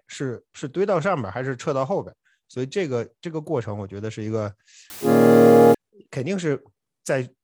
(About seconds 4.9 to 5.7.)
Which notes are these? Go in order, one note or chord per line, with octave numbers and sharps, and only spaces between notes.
A#2 D#3 A#3 C#4 F4 G#4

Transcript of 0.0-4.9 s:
是是堆到上边还是撤到后边？所以这个这个过程，我觉得是一个